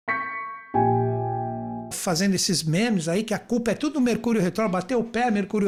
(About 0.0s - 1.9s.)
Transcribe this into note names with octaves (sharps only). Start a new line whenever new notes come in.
C#6 G6 B6 C#7
A#1 G4 G5 G#5